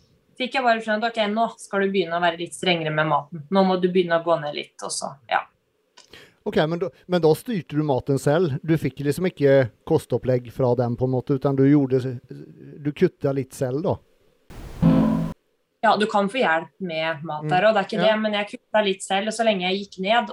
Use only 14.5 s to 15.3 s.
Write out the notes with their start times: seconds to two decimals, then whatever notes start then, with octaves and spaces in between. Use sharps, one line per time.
14.82 E3 A3 C4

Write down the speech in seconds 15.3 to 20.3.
Ja, du kan få hjelp med mat der, og det er ikke ja. det, men jeg kutta litt selv så lenge jeg gikk ned.